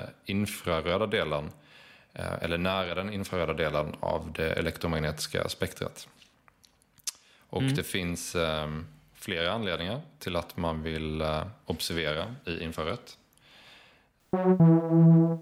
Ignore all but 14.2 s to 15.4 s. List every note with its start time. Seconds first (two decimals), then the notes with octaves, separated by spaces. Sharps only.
14.33 F#3
14.60 E3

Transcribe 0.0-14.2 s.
infraröda delen eller nära den infraröda delen av det elektromagnetiska spektrat. Och mm. det finns flera anledningar till att man vill observera i infrarött.